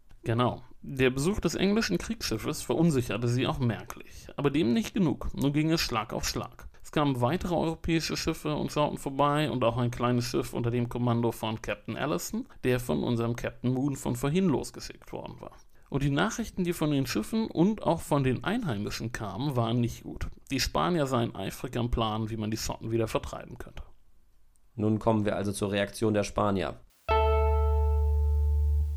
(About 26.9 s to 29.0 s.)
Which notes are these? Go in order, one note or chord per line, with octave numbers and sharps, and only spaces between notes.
D2 A4 E5